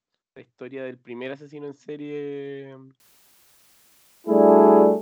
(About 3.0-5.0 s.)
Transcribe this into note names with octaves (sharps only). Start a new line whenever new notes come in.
G3 A3 D4 E4 F#4 G#4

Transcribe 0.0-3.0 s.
la historia del primer asesino en serie